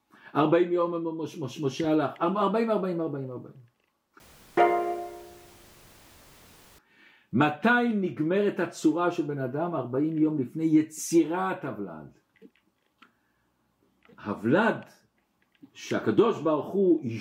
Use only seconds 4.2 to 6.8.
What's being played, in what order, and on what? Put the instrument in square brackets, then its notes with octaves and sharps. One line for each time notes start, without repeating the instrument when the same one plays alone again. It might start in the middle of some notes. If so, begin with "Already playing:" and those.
[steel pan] F4 G#4 A#4 D5 D#5 F5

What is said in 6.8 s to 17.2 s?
מתי נגמרת הצורה של בן אדם? ארבעים יום לפני יצירת הוולד. הוולד, שהקדוש ברוך הוא